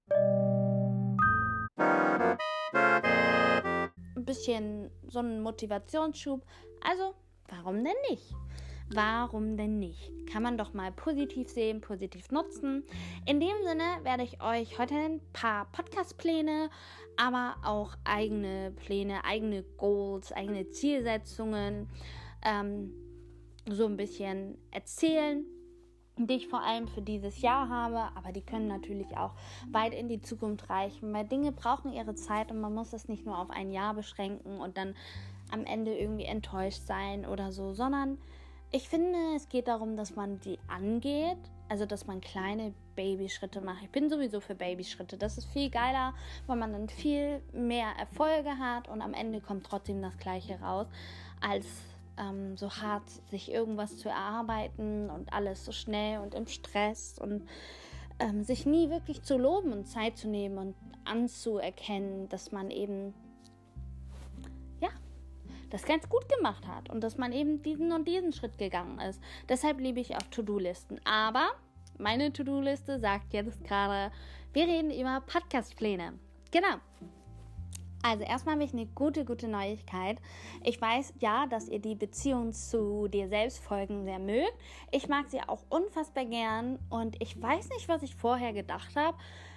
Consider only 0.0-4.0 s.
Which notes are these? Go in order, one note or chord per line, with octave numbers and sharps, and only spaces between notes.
B2 G3 D5 D#5
A1 F2 D#6 G6
D#3 F3 G3 B3 C#4 D#4
F#2 F3 A#3 B3
D#5 B5
C#3 A3 C#4 F4 C5
F2 A#2 G#4 C5 D#5 C6
F2 G4